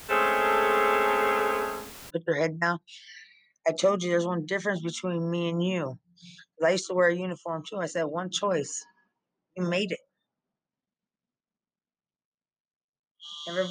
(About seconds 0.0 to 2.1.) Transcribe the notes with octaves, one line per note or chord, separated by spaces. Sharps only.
G#3 A3 C4 C#4 G#4 A4